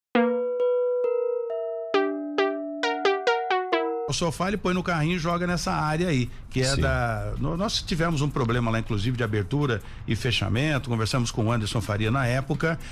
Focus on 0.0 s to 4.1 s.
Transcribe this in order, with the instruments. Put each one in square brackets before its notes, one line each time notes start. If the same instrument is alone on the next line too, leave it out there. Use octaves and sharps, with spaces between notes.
[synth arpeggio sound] A#3 [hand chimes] B4
[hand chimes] B4
A#4
E5
[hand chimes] D4 [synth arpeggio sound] G4
[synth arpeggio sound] G4 [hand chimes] E5
[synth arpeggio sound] A#4 [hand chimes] F#5
[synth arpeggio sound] G4
[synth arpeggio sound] A#4 [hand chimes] F#5
[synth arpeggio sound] F#4
[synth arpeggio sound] E4 [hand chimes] A#4